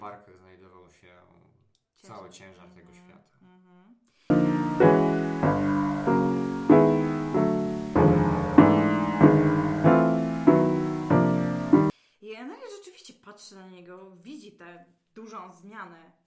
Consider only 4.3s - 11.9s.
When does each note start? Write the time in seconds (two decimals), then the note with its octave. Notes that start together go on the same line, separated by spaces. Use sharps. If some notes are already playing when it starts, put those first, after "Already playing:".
Already playing: D3 F3 A#3 D#4
4.80 E3 G#3 C#4 F#4 B4
5.43 G1 G2 D3
6.07 C#3 F#3 A#3
6.69 D#3 G#3 B3 E4 G#4
7.33 D3 F#3 A3
7.96 F1 D#2 D3 F3 G#3
8.58 G#2 E3 A3 D4
9.21 G1 G2 D#3 G#3
9.84 E3 A3 C4 F4
10.47 D#3 F#3 B3 E4
11.10 C3 F3 A#3 D4
11.73 D#3 G3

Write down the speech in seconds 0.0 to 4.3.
barkach znajdował się cały ciężar tego Mhm, świata. mhm.